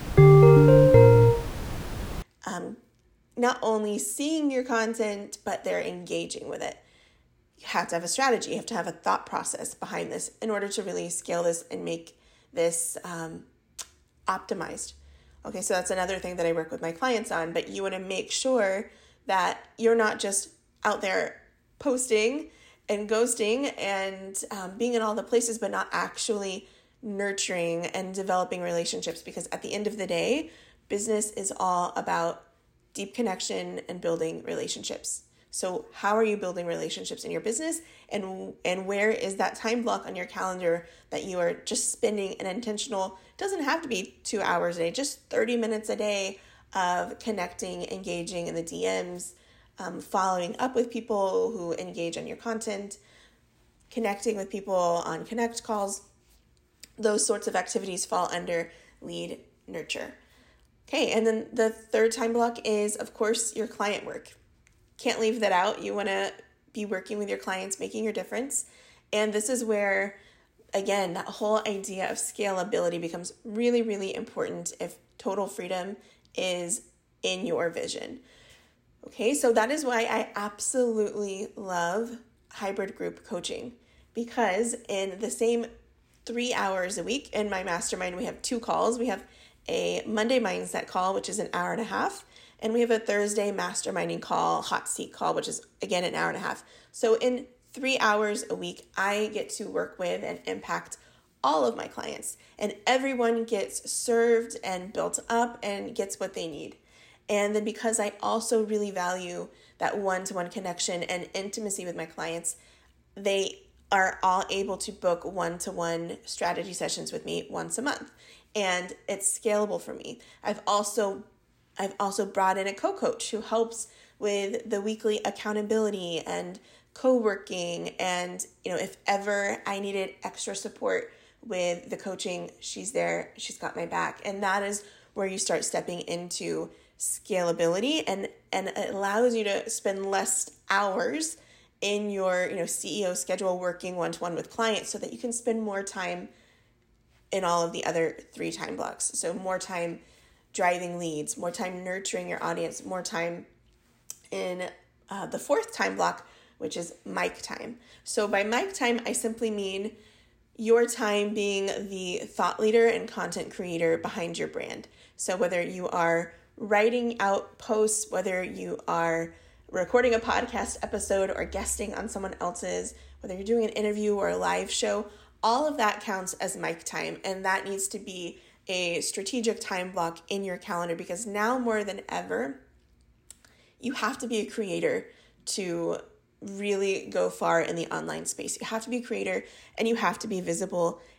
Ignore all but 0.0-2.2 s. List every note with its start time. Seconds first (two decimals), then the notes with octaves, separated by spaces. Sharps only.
0.17 D3 G4
0.43 A#4
0.56 D4
0.68 C5
0.94 A#2 A#4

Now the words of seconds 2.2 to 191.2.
um, not only seeing your content, but they're engaging with it? You have to have a strategy, you have to have a thought process behind this in order to really scale this and make this um, optimized. Okay, so that's another thing that I work with my clients on, but you want to make sure that you're not just out there posting and ghosting and um, being in all the places, but not actually nurturing and developing relationships because at the end of the day, business is all about deep connection and building relationships. So, how are you building relationships in your business and and where is that time block on your calendar that you are just spending an intentional doesn't have to be 2 hours a day, just 30 minutes a day of connecting, engaging in the DMs, um, following up with people who engage on your content, connecting with people on connect calls. Those sorts of activities fall under lead nurture. Okay, and then the third time block is, of course, your client work. Can't leave that out. You want to be working with your clients, making your difference. And this is where, again, that whole idea of scalability becomes really, really important if total freedom is in your vision. Okay, so that is why I absolutely love hybrid group coaching because in the same three hours a week in my mastermind, we have two calls. We have a Monday mindset call, which is an hour and a half, and we have a Thursday masterminding call, hot seat call, which is again an hour and a half. So in three hours a week, I get to work with and impact all of my clients, and everyone gets served and built up and gets what they need. And then because I also really value that one to one connection and intimacy with my clients, they are all able to book one to one strategy sessions with me once a month. And it's scalable for me. I've also I've also brought in a co coach who helps with the weekly accountability and co working. And, you know, if ever I needed extra support with the coaching, she's there, she's got my back. And that is where you start stepping into scalability and, and it allows you to spend less hours in your you know CEO schedule working one to one with clients so that you can spend more time in all of the other three time blocks. So more time driving leads, more time nurturing your audience, more time in uh, the fourth time block, which is mic time. So by mic time, I simply mean your time being the thought leader and content creator behind your brand. So whether you are writing out posts, whether you are recording a podcast episode or guesting on someone else's, whether you're doing an interview or a live show, all of that counts as mic time. And that needs to be a strategic time block in your calendar because now more than ever, you have to be a creator to really go far in the online space. You have to be a creator and you have to be visible